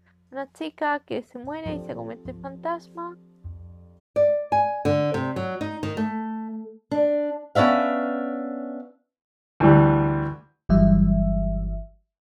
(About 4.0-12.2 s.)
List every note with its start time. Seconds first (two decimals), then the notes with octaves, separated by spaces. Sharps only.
4.16 D5
4.52 G#5
4.85 D3
5.14 C3
5.36 F#3
5.61 D#4
5.83 D#3
5.97 A3
6.91 D4
7.55 B3 C#4 D4 E5 F5
9.60 D2 E3 G3
10.69 G1 E3 F#3 G3 E5